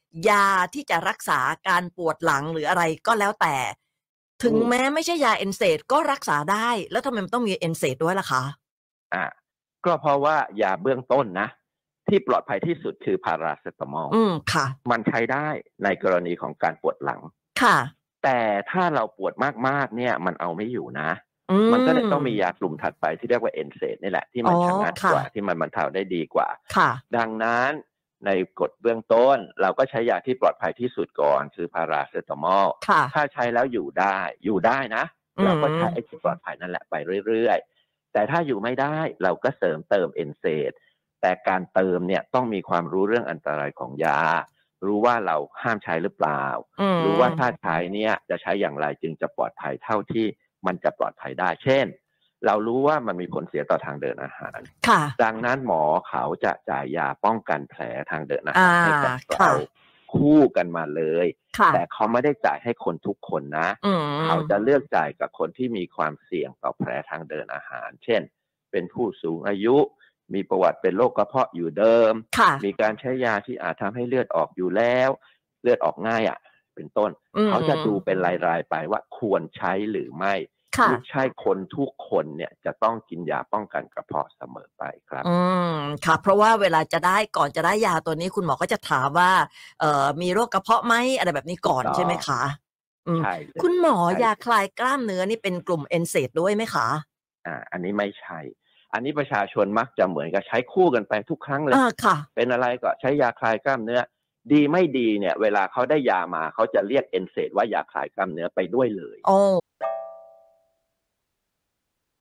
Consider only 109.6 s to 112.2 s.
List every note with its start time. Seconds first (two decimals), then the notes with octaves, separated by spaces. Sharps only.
109.81 C#5 D5 E5 G5 A#5 D6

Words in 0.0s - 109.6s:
ยาที่จะรักษาการปวดหลังหรืออะไรก็แล้วแต่ ถึงแม้ไม่ใช่ยา NSAID ก็รักษาได้ แล้วทำไมมันต้องมี NSAID ด้วยล่ะคะ อ่าก็เพราะว่ายาเบื้องต้นนะที่ปลอดภัยที่สุดคือพาราเซตามอลอืมค่ะ มันใช้ได้ในกรณีของการปวดหลังค่ะแต่ถ้าเราปวดมากๆเนี่ย มันเอาไม่อยู่นะอื มันก็เลยต้องมียากลุ่มถัดไปที่เรียกว่า NSAID นี่แหละที่มันอ๋อชะงัดค่ะกว่าที่มันบรรเทาได้ดีกว่าค่ะดังนั้น ในกฎเบื้องต้น เราก็ใช้ยาที่ปลอดภัยที่สุดก่อน คือพาราเซตามอลค่ะถ้าใช้แล้วอยู่ได้ อยู่ได้นะอืมเราก็ใช้ไอ้ที่ปลอดภัยนั่นแหละไปเรื่อยๆ แต่ถ้าอยู่ไม่ได้เราก็เสริมเติมเอนเซดแต่การเติมเนี่ยต้องมีความรู้เรื่องอันตรายของยารู้ว่าเราห้ามใช้หรือเปล่าอืมรู้ว่าถ้าใช้เนี่ยจะใช้อย่างไรจึงจะปลอดภัยเท่าที่มันจะปลอดภัยได้ เช่นเรารู้ว่ามันมีผลเสียต่อทางเดินอาหารค่ะดังนั้นหมอเขาจะจ่ายยาป้องกันแผลทางเดินอาหารอ่าให้กับค่ะเราคู่กันมาเลยค่ะแต่เขาไม่ได้จ่ายให้คนทุกคนนะอืมเขาจะเลือกจ่ายกับคนที่มีความเสี่ยงต่อแผลทางเดินอาหาร เช่นเป็นผู้สูงอายุมีประวัติเป็นโรคกระเพาะอยู่เดิมค่ะมีการใช้ยาที่อาจทำให้เลือดออกอยู่แล้วเลือดออกง่ายอะเป็นต้นอืมเขาจะดูเป็นรายๆไปว่าควรใช้หรือไม่ค่ะไม่ใช่คนทุกคนเนี่ยจะต้องกินยาป้องกันกระเพาะเสมอไปครับ อืมค่ะ เพราะว่าเวลาจะได้ก่อนจะได้ยาตัวนี้คุณหมอก็จะถามว่าเอ่อมีโรคกระเพาะไหมอะไรแบบนี้ก่อนถูกต้องใช่ไหมคะอืมใช่เลยคุณหมอใช่ยาคลายกล้ามเนื้อนี่เป็นกลุ่มเอนเซดด้วยไหมคะอ่า อันนี้ไม่ใช่อันนี้ประชาชนมักจะเหมือนกับใช้คู่กันไปทุกครั้งเลยอ่าค่ะเป็นอะไรก็ใช้ยาคลายกล้ามเนื้อดีไม่ดีเนี่ย เวลาเขาได้ยามาเขาจะเรียกเอนเซดว่ายาคลายกล้ามเนื้อไปด้วยเลยโอ้